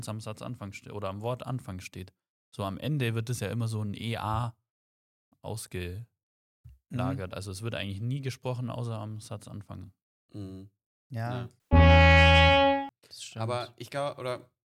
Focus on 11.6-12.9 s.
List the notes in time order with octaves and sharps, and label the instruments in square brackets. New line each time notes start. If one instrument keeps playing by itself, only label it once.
[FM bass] E2 [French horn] C#4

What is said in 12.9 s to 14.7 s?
das stimmt. Aber ich glaube, oder